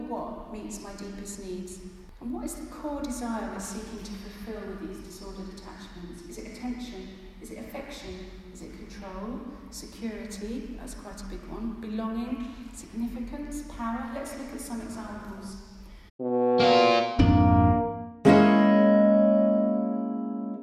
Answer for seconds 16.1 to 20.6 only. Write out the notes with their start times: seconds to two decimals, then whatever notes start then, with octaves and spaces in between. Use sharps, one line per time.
16.20 B2
16.60 A#3 F4
17.19 G#1 F2 A#3 D4
18.25 G#3 A#3 C#4 E4 C#5 D#5